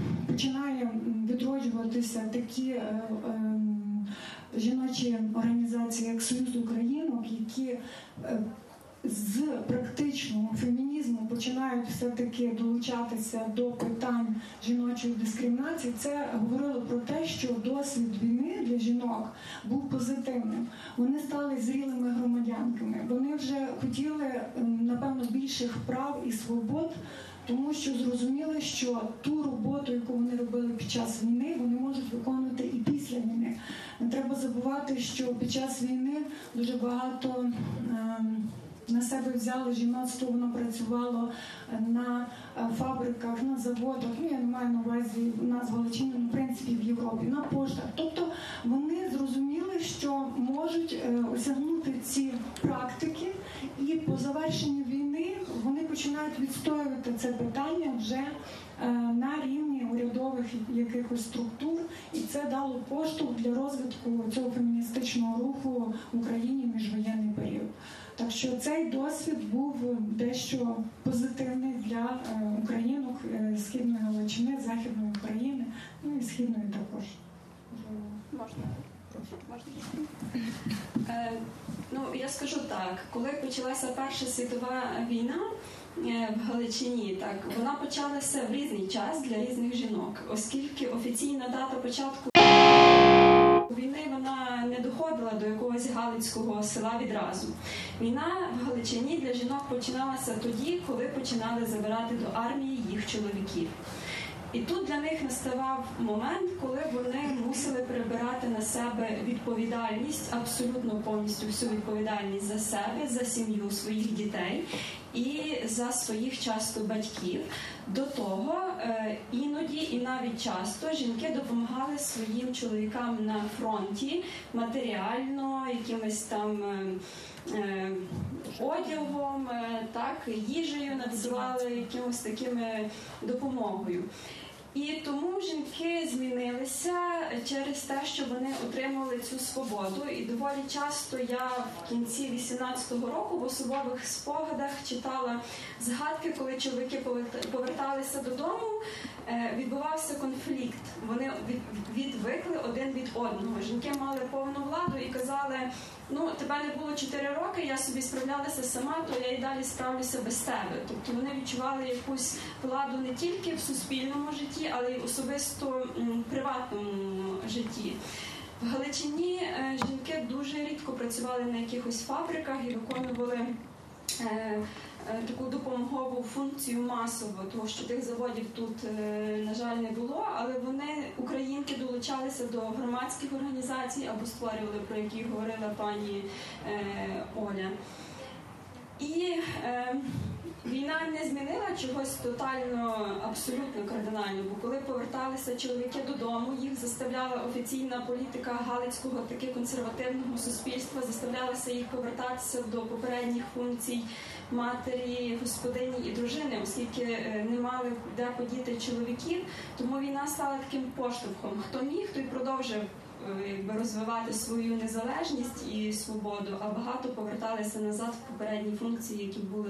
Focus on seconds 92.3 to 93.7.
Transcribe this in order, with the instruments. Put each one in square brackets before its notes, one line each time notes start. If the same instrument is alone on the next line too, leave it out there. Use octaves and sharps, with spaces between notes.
[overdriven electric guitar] F4 G#4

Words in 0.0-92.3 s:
починає відроджуватися такі е, ем, жіночі організації, як Союз Українок, які з практичного фемінізму починають все-таки долучатися до питань жіночої дискримінації, це говорило про те, що досвід війни для жінок був позитивним. Вони стали зрілими громадянками. Вони вже хотіли ем, напевно більших прав і свобод. Тому що зрозуміли, що ту роботу, яку вони робили під час війни, вони можуть виконувати і після війни. Не треба забувати, що під час війни дуже багато ем, на себе взяло жіноцтво, воно працювало на е, фабриках, на заводах. Ну я не маю на увазі нас в ну, в принципі в Європі, на поштах. Тобто вони зрозуміли, що можуть е, осягнути ці практики, і по завершенню війни вони починають відстоювати це питання вже е, на рівні урядових якихось структур, і це дало поштовх для розвитку цього феміністичного руху в Україні в міжвоєнний період. Так що цей досвід був дещо позитивний для е, українок е, східної Галичини, західної України, ну і східної також. Можна. Можна. Е, ну, я скажу так, коли почалася Перша світова війна е, в Галичині, так вона почалася в різний час для різних жінок, оскільки офіційна дата початку